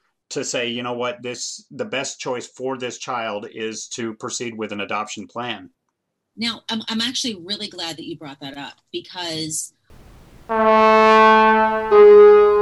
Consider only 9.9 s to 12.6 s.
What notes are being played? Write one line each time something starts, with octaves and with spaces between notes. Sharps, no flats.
A3
G#3 G#4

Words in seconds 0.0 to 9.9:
to say, you know what, this, the best choice for this child is to proceed with an adoption plan. Now, I'm, I'm actually really glad that you brought that up because